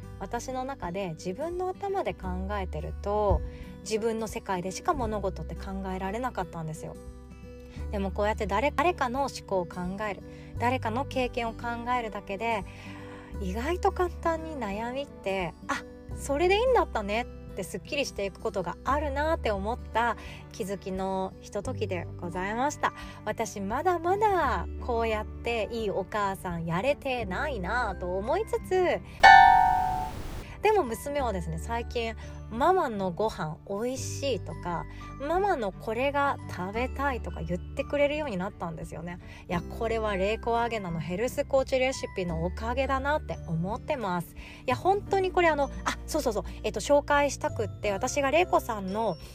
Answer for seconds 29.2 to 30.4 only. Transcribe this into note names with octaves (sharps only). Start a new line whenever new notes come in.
F#5 G5 A5 A#5